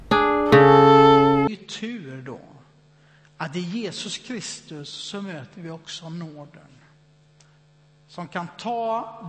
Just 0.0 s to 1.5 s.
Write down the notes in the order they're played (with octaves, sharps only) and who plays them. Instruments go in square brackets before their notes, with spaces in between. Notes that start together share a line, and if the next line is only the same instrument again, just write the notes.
[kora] D4 G#4
[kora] C#3 C#4 [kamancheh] A4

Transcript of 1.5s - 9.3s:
ju tur då att i Jesus Kristus så möter vi också nåden. Som kan ta